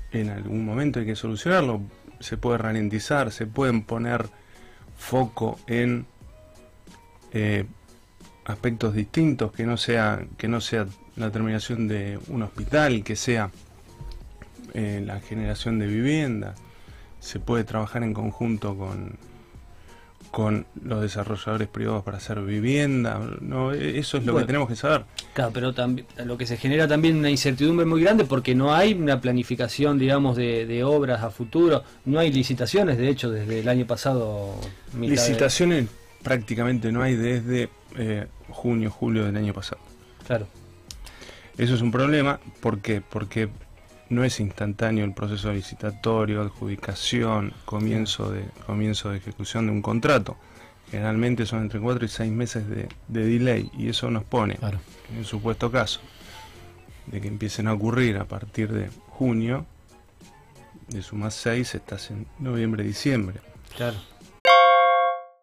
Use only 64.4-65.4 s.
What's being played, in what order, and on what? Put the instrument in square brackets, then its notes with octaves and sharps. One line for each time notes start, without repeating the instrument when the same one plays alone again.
[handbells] C5 F5 C#6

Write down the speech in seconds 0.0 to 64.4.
en algún momento hay que solucionarlo. Se puede ralentizar, se pueden poner foco en eh, aspectos distintos, que no sea que no sea la terminación de un hospital, que sea eh, la generación de vivienda. Se puede trabajar en conjunto con con los desarrolladores privados para hacer vivienda. No, E- eso es lo Bueno. que tenemos que saber. Claro, pero también lo que se genera también una incertidumbre muy grande porque no hay una planificación, digamos, de, de obras a futuro, no hay licitaciones, de hecho, desde el año pasado. de- Licitaciones prácticamente no hay desde eh, junio, julio del año pasado. Claro, Eso es un problema, ¿por qué? Porque no es instantáneo el proceso licitatorio, adjudicación, comienzo de, comienzo de ejecución de un contrato. Generalmente son entre 4 y 6 meses de, de delay y eso nos pone, Claro. en el supuesto caso, de que empiecen a ocurrir a partir de junio, de sumas 6 estás en noviembre, diciembre. claro,